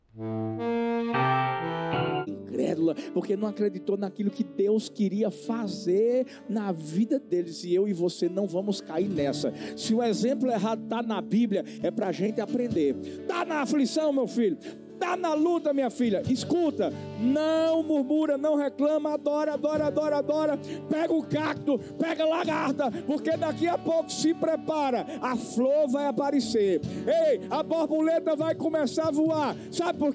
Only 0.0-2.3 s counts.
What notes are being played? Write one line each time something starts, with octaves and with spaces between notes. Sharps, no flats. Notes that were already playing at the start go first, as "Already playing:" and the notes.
A2
A#3
C3 G4 A4 A#4
E3
D3 F#4 F6